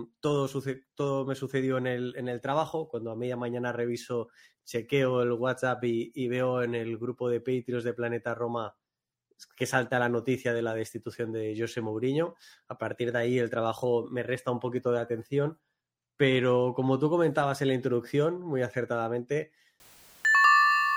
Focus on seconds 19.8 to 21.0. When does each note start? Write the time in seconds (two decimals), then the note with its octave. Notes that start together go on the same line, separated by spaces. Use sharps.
20.25 A6
20.35 C#6
20.44 D6